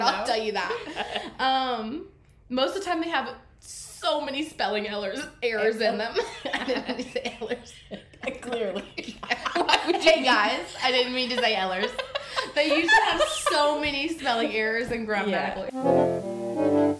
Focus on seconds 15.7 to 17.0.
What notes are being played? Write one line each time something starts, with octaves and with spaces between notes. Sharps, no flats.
C4
F2 C3 F3 B3 C#4
C4 D4
A#2 G3
G2 D3 G3 C#4 D#4
D4 E4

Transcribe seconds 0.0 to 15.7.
I'll tell you that. Um, most of the time they have so many spelling errors errors in them. I didn't mean to say errors. Clearly. hey guys, I didn't mean to say errors. They usually have so many spelling errors and grammatical Yeah.